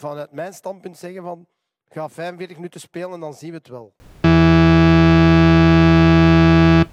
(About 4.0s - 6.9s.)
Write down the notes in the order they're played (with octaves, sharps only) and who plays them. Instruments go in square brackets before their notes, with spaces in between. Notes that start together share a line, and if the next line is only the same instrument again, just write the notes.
[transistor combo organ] E2 E3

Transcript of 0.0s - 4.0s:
vanuit mijn standpunt zeggen van, ga 45 minuten spelen en dan zien we het wel.